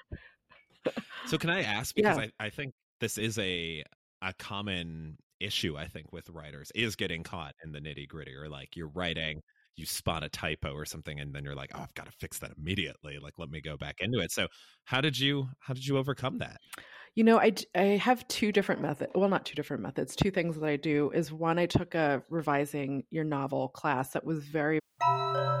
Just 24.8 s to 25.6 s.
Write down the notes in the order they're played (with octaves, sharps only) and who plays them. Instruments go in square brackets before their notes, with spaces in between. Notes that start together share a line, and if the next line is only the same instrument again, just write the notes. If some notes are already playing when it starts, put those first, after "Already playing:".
[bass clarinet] C3 [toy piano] F5 A#5 B5 [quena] E6
[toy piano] C#5 D5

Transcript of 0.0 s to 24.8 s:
so can I ask because yeah. I, I think this is a a common issue I think with writers is getting caught in the nitty gritty or like you're writing you spot a typo or something and then you're like oh I've got to fix that immediately like let me go back into it. So how did you how did you overcome that? You know I I have two different methods well not two different methods two things that I do is one I took a revising your novel class that was very